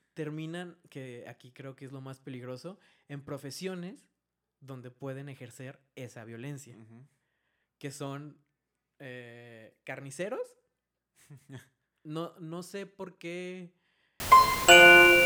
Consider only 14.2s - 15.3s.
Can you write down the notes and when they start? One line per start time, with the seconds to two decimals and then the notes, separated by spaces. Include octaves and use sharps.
14.32 C6
14.68 F3 F4 F#6 D7 F7